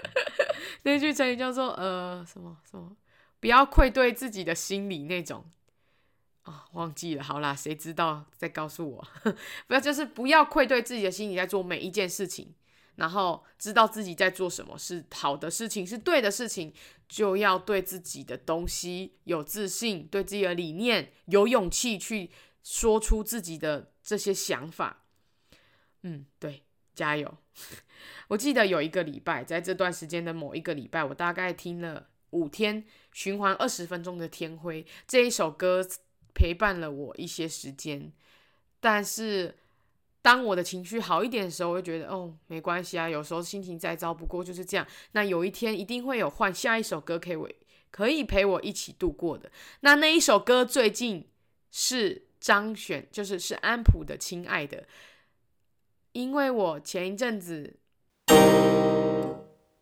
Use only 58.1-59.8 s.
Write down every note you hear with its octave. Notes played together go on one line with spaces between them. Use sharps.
C2 D#3 G5 A#5